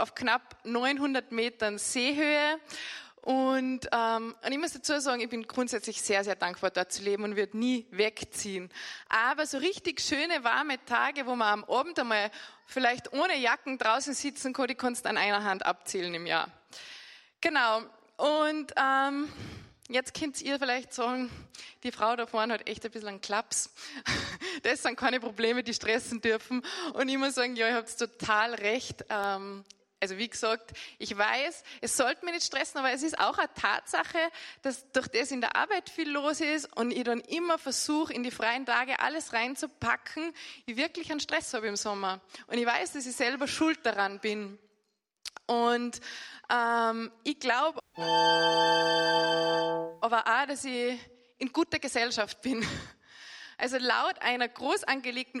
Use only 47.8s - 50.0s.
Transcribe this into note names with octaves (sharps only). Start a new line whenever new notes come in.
E3 A5 G6